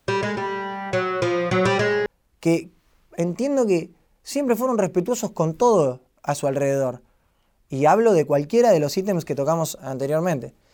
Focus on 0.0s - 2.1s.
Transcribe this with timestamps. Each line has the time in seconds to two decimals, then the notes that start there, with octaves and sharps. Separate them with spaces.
0.08 G3
0.23 G#3
0.37 G3
0.93 F#3
1.22 F3
1.51 F#3
1.65 G3
1.79 G#3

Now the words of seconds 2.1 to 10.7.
que entiendo que siempre fueron respetuosos con todo a su alrededor. Y hablo de cualquiera de los ítems que tocamos anteriormente.